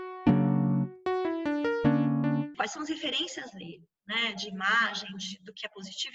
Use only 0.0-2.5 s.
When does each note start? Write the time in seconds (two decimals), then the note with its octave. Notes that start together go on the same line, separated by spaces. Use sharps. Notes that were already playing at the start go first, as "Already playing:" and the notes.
Already playing: F#4
0.27 C#3 F#3 A#3 D4
1.06 F#4
1.25 E4
1.45 D4
1.64 A#4
1.84 D3 A#3 C#4 D4
2.24 D4